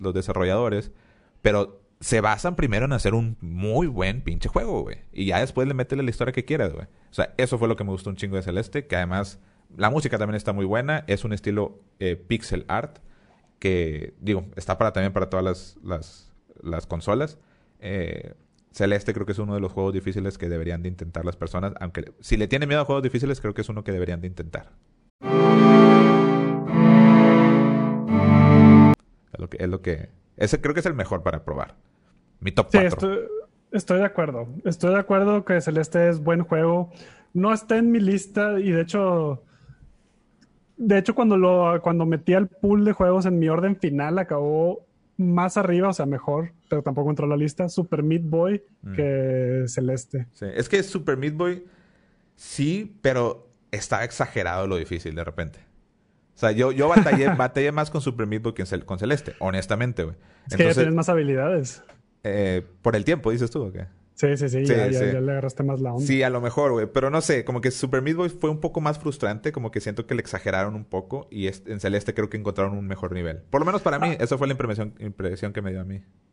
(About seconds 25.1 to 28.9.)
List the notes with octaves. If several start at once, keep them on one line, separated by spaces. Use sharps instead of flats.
C#3 E3 A3 C#4 G4
C#3 E3 A3
G2 D3 A3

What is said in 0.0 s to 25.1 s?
los desarrolladores, pero se basan primero en hacer un muy buen pinche juego, güey. Y ya después le meten la historia que quieras, güey. O sea, eso fue lo que me gustó un chingo de Celeste, que además la música también está muy buena. Es un estilo eh, pixel art, que digo, está para también para todas las, las, las consolas. Eh, Celeste creo que es uno de los juegos difíciles que deberían de intentar las personas, aunque si le tienen miedo a juegos difíciles, creo que es uno que deberían de intentar.